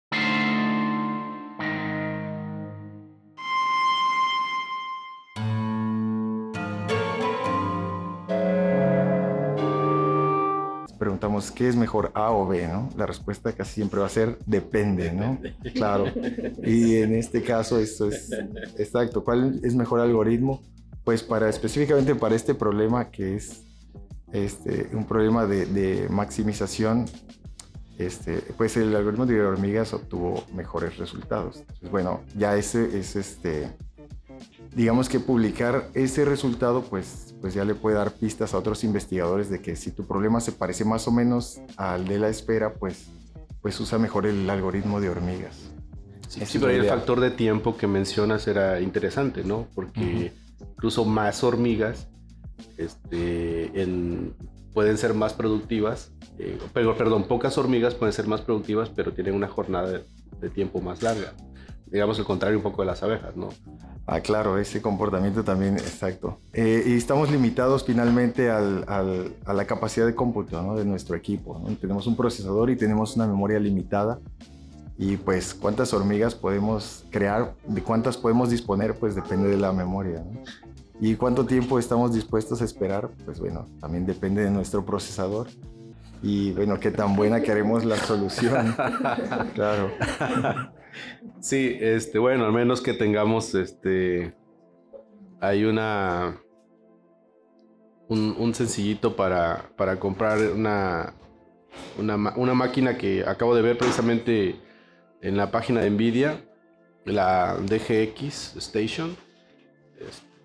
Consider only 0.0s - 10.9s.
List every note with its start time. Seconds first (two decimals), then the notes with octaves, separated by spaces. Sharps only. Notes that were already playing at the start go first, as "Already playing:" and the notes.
0.12 D3 A3 D#4 F4 A4 C5
1.59 G#2 D#3
3.42 C6
5.36 A2
6.54 G#2 F3
6.89 A#3 A4 C#5
7.21 C4 B4
7.44 G2 F3
8.29 G#2 F#3 E5
8.72 C#3
9.34 D3
9.57 D#4 G4